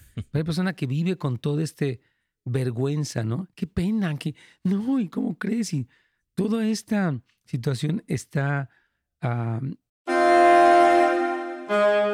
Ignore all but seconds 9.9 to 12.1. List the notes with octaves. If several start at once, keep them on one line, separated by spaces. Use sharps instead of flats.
C4 D#4 F4
G#3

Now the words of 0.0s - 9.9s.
Pero hay personas que vive con todo este vergüenza, ¿no? Qué pena, que no, ¿y cómo crees? Y toda esta situación está ah,